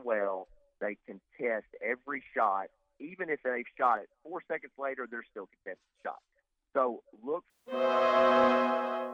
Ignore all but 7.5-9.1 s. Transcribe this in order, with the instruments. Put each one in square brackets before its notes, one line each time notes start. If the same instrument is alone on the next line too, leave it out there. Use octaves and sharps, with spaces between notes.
[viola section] B3 F#4 C5 D#5 E5 G#5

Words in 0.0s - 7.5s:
well. They contest every shot, even if they've shot it four seconds later, they're still contesting shots. So look